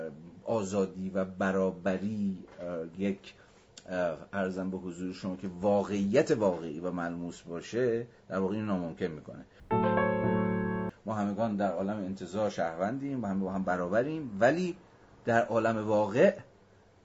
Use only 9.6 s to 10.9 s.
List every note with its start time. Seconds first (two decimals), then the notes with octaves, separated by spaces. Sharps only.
9.71 A2 F#3 A3 A4
9.84 C5
9.97 C#5
10.23 A2 F#3 A3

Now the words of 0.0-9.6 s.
آزادی و برابری یک ارزم به حضور شما که واقعیت واقعی و ملموس باشه در واقع این ناممکن می‌کنه.